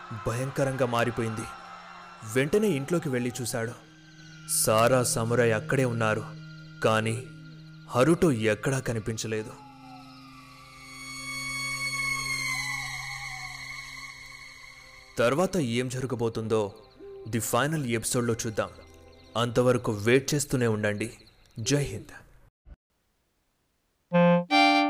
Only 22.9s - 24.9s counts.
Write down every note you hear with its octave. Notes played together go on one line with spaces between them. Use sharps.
F3
D4 F5 G5